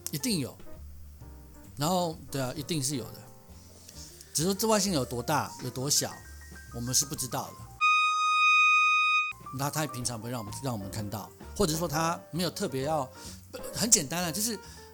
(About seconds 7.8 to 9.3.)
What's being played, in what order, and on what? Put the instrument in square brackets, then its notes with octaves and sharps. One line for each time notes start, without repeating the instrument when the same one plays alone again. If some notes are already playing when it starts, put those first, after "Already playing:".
[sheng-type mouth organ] D#6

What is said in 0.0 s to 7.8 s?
一定有。然后对啊，一定是有的，只是说这外星有多大、有多小，我们是不知道的。